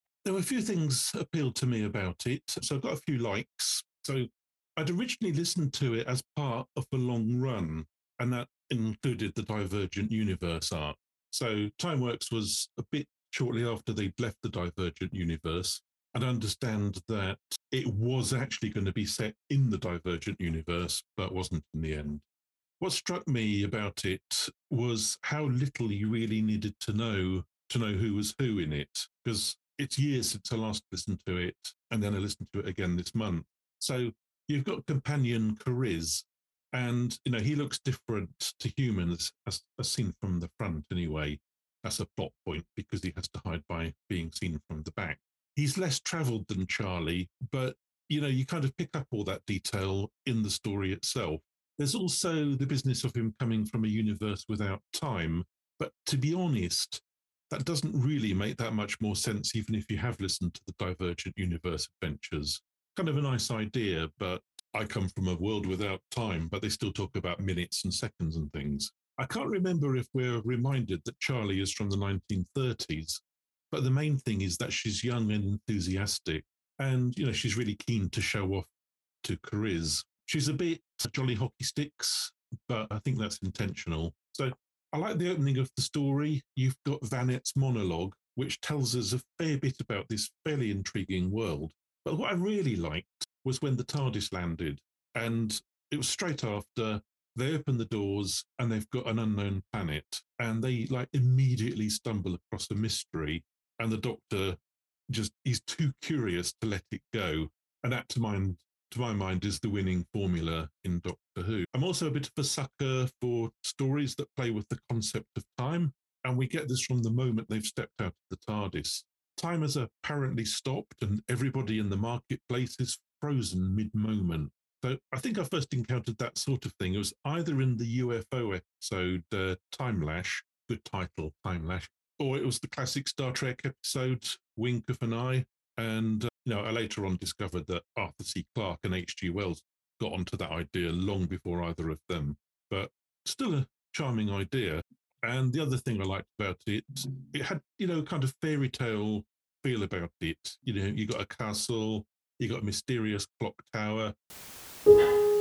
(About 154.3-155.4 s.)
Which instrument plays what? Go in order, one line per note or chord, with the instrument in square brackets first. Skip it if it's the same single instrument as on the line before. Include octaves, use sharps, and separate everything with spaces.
[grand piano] G#4